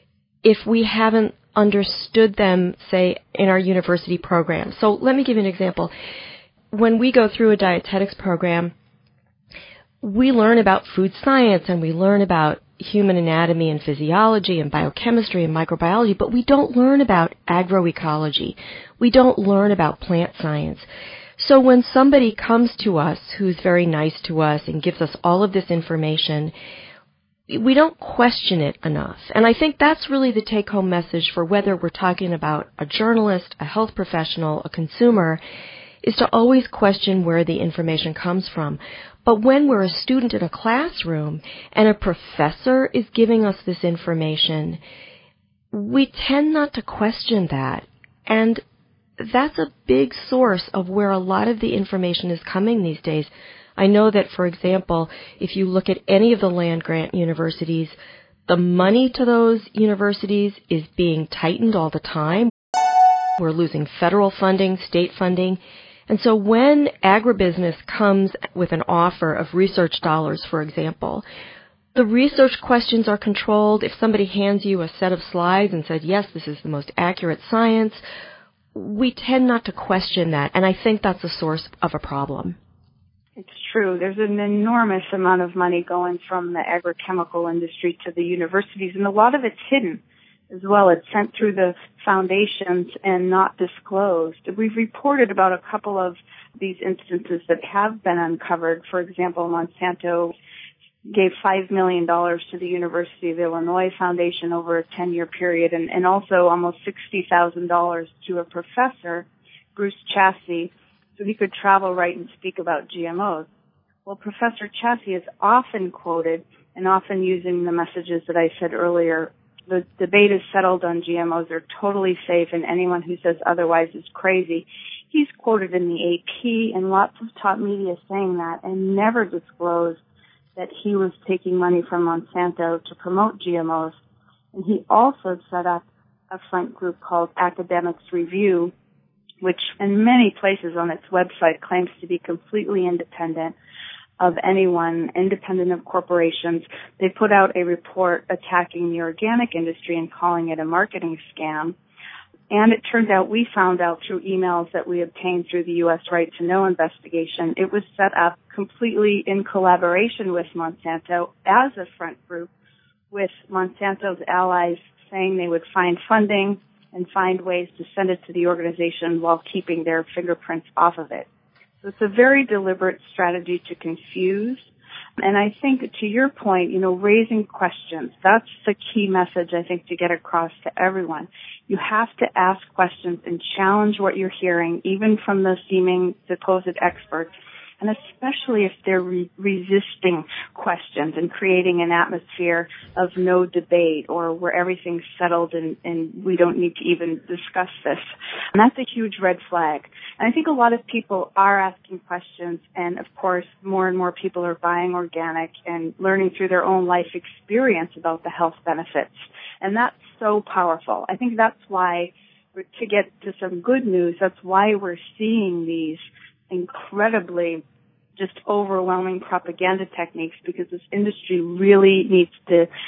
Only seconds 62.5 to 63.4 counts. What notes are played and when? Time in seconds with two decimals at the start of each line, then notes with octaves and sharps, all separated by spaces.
62.74 F#5 A5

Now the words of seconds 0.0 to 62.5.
if we haven't understood them, say, in our university program. So let me give you an example. When we go through a dietetics program, we learn about food science and we learn about human anatomy and physiology and biochemistry and microbiology, but we don't learn about agroecology. We don't learn about plant science. So when somebody comes to us who's very nice to us and gives us all of this information, we don't question it enough. And I think that's really the take home message for whether we're talking about a journalist, a health professional, a consumer, is to always question where the information comes from. But when we're a student in a classroom and a professor is giving us this information, we tend not to question that. And that's a big source of where a lot of the information is coming these days. I know that, for example, if you look at any of the land grant universities, the money to those universities is being tightened all the time.